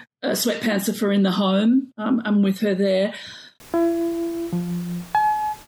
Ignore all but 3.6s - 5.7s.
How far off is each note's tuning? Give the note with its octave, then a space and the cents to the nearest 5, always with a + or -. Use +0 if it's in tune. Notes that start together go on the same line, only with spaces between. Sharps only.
E4 +35
F3 +0
G#5 +40